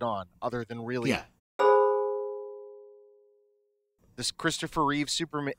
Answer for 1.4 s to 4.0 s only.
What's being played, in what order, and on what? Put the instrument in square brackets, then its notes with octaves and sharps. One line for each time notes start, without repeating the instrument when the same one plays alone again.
[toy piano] G#4 A4 C5 G#5 B5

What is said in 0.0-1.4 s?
on other than really Yeah.